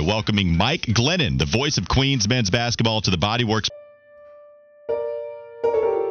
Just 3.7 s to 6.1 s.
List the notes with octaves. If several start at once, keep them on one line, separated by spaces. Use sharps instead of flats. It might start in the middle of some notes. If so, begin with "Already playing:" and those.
Already playing: D5
A#4 D5
A#4 D5
A4 C#5
G4 A#4
F4 A4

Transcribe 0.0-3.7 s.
welcoming Mike Glennon, the voice of Queens men's basketball, to the Bodyworks